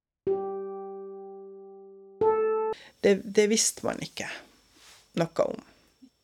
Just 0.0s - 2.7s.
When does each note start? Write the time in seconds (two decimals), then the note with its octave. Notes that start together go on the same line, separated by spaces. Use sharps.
0.27 G4
2.21 A4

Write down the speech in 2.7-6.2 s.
det, det visste man ikke noe om.